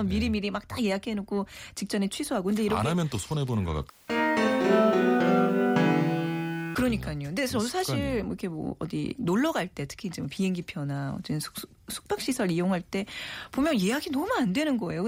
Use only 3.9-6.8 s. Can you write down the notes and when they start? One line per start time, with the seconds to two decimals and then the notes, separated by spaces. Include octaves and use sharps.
4.10 A#3 D#4
4.37 A3 C4
4.60 F#3
4.64 G3 A3
4.93 F#3 B3
5.20 F3 G3
5.48 B3
5.76 D3 E3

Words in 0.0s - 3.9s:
네. 미리 미리 막다 예약해놓고 직전에 취소하고. 근데 이렇게 안 하면 또 손해 보는 것 같거든요.